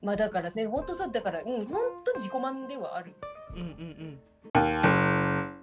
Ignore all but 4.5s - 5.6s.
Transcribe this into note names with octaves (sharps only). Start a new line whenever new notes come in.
D#2
F#1